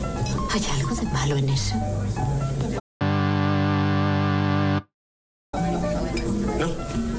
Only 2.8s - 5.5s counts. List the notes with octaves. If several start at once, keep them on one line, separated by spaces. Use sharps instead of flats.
G2 D3